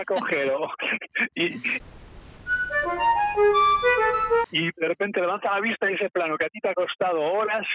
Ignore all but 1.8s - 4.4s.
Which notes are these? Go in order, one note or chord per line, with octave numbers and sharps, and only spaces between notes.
F#6
D5
F4
A#5
G#5
G#4
D6
B4
A4
E6
A#4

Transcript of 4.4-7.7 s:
de repente levanta la vista y ese plano que a ti te ha costado horas,